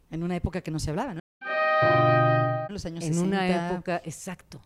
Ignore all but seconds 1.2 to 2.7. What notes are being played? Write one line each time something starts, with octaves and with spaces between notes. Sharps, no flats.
D#5 G5
B2 D3 F4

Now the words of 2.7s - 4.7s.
En los años en 60. En una época, exacto.